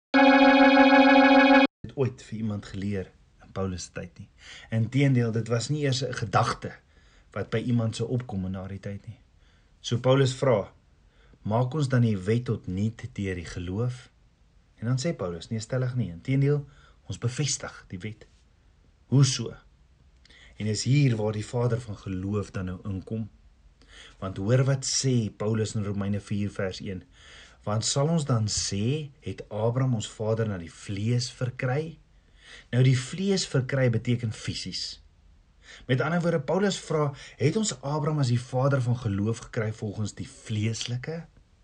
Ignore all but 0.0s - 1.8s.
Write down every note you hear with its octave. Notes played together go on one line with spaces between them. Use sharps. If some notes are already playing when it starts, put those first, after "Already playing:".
C4 C#4 F#5 G#5